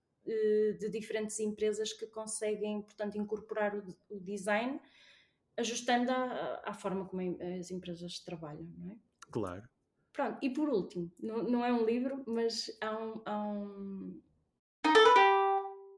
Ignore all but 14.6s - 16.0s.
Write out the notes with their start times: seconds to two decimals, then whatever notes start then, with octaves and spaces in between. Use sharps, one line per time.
14.85 D#4
14.95 A4
15.05 B4
15.16 G4